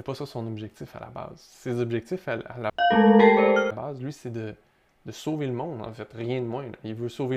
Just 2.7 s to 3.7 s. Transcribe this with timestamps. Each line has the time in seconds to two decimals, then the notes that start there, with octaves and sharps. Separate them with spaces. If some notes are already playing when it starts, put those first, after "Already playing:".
2.78 F5
2.90 G#3 A3 A4
3.19 G4 A4 A#4 G5 A5 C7
3.37 C5 D5
3.56 F6